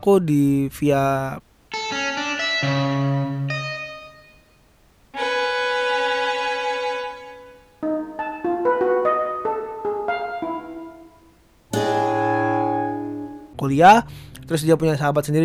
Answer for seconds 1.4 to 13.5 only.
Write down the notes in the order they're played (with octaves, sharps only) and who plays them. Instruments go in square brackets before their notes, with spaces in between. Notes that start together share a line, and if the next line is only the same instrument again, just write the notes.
[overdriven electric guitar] A4
C#4
D4
E5
C#3
D#5
[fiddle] C#4 B4
[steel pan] D#4
A5
F4
B4
F#4
D#5
A4
G#4
F5
E4
[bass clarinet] A2 [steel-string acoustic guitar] D4 G#4 D#5 [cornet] G#5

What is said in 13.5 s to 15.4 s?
kuliah, terus dia punya sahabat sendiri